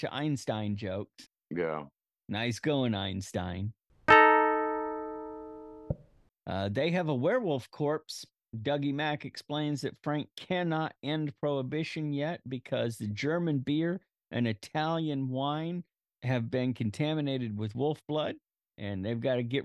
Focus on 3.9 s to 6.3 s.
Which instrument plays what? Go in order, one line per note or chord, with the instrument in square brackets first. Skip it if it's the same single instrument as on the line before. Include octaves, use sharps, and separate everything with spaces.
[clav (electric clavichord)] D#4 A4 A#5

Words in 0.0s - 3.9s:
of Einstein jokes. yeah. Nice going, Einstein.